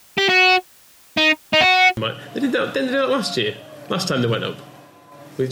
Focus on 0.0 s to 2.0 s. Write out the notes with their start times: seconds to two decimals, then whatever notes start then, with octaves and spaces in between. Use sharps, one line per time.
0.18 G4
0.29 F#4
1.17 D#4
1.53 D#4
1.61 F#4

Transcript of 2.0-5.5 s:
might. They did that. Didn't they do that last year? Last time they went up with